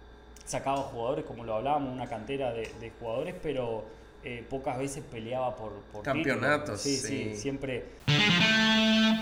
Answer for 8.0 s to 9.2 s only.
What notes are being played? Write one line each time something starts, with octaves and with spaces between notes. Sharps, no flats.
D3
G#3
F3
A3